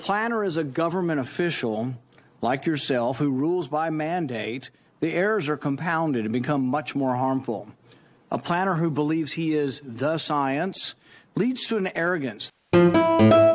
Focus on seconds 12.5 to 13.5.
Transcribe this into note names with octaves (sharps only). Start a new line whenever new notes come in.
F3
E4
A2
E5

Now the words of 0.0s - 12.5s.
planner is a government official, like yourself, who rules by mandate, the errors are compounded and become much more harmful. A planner who believes he is the science leads to an arrogance